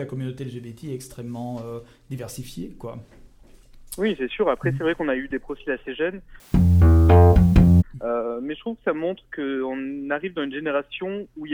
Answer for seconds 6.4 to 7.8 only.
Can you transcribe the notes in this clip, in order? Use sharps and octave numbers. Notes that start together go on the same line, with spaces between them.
F2
E2
F2
F2
F2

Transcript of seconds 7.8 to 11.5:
euh, mais je trouve que ça montre qu'on arrive dans une génération où il y